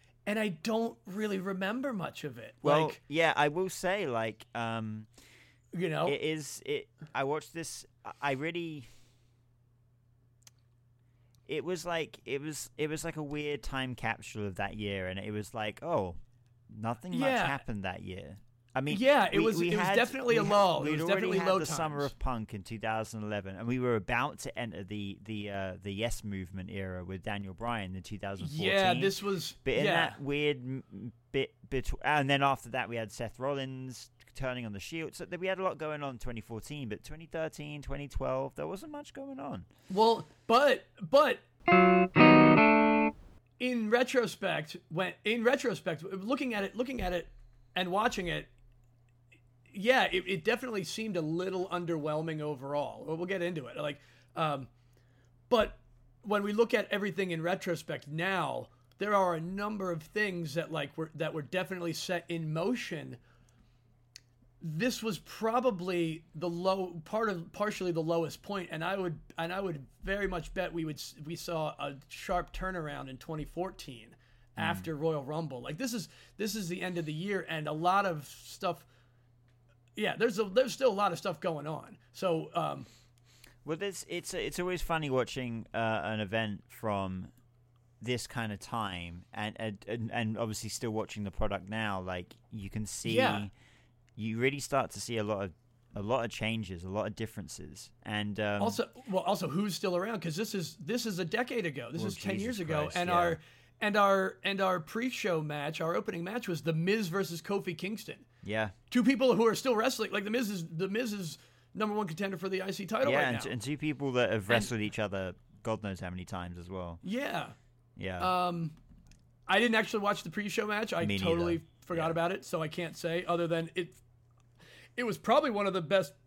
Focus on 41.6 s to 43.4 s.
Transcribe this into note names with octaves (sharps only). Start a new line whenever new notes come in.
F#3 F4
D#3 F#3 G3 A#3 B3 D#4
A3 D4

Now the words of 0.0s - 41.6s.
and I don't really remember much of it. Well, like, yeah, I will say, like, um, you know, it is. It. I watched this. I really. It was like it was it was like a weird time capsule of that year, and it was like, oh, nothing much Yeah. happened that year. I mean, Yeah, it we- was- we it was definitely a we had- lull. It We'd was already definitely had low the summer of punk in 2011, and we were about to enter the the uh, the Yes movement era with Daniel Bryan in 2014. yeah, this was But in yeah. that weird bit, bit, and then after that we had Seth Rollins turning on the Shield. So we had a lot going on in 2014, but 2013, 2012, there wasn't much going on. Well, but but